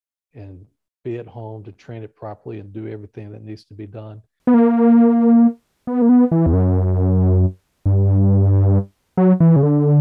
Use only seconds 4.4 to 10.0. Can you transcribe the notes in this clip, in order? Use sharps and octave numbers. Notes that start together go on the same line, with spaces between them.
B3
A#3
B3
A#3
B3
E3
E2
F#2
G2
F#3
E3
C#3
D3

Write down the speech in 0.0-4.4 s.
and be at home to train it properly and do everything that needs to be done.